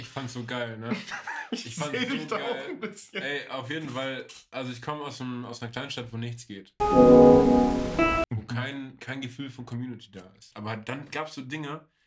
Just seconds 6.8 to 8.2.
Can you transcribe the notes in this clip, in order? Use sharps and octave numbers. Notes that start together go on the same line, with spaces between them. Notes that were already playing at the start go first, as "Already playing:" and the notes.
Already playing: G#4
F#2 D#3 G#3 B3
E4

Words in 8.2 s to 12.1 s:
wo Mhm. kein, kein Gefühl von Community da ist. Aber dann gab's so Dinge,